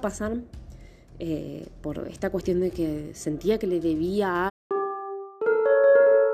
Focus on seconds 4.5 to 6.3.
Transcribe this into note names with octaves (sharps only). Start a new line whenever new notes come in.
G4
A4
A#4
C#5
C#5
A#4
A4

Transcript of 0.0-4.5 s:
pasar eh, por esta cuestión de que sentía que le debía